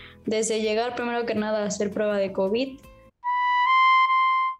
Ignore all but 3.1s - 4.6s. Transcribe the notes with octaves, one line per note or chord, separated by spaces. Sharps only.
B5
C6
C6